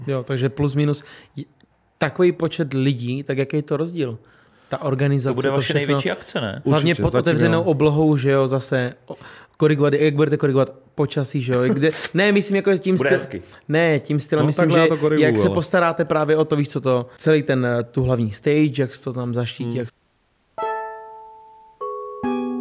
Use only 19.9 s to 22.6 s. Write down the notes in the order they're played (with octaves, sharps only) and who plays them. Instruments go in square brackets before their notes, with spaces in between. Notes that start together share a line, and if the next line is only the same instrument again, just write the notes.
[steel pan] A4 E5 [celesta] A5
[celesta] G#4 B4 C#6
[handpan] B3 [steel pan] G4 G#5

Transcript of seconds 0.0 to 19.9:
jo, takže plus minus. Takový počet lidí, tak jaký je to rozdíl? Ta organizace, To bude vaše všechno. největší akce, ne? Hlavně Určitě, pod otevřenou jo. oblohou, že jo, zase korigovat, jak budete korigovat počasí, že jo, kde, ne, myslím jako tím Bude styl, hezky. ne, tím stylem, No, myslím, že to koriguju, jak se ale. postaráte právě o to, víš co to, celý ten, eh, tu hlavní stage, jak se to tam zaštítí, Hmm. jak